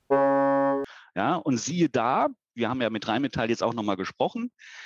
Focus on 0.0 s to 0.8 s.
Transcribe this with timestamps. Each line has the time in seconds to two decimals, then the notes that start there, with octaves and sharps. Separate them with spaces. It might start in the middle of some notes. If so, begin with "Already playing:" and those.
0.11 C#3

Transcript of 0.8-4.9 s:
Ja, und siehe da, wir haben ja mit Rheinmetall jetzt auch nochmal gesprochen,